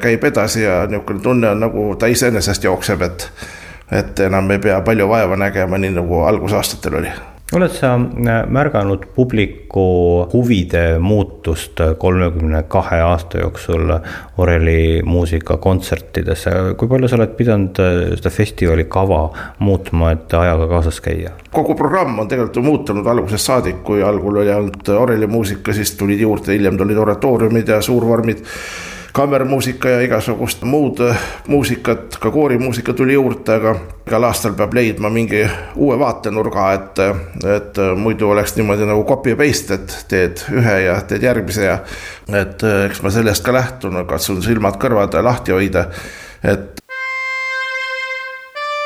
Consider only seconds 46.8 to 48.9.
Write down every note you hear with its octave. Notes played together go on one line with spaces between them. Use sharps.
C5
D5